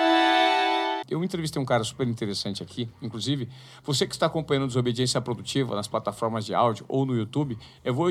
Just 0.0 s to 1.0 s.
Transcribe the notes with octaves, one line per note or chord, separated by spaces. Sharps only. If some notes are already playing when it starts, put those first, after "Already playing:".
Already playing: E4 G4 D#5 F#5 A5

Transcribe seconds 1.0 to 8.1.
Eu entrevistei um cara super interessante aqui, inclusive, você que está acompanhando Desobediência Produtiva nas plataformas de áudio ou no YouTube, eu vou